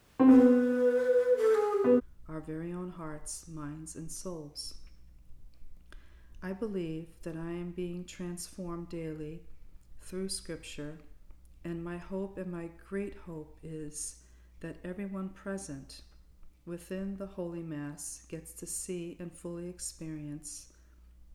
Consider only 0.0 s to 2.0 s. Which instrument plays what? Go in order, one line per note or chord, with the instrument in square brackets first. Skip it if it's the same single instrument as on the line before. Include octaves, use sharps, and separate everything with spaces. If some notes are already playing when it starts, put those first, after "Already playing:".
[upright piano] C4
[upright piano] B3 [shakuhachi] B4
[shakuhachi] A4
G#4
G4
[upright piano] B3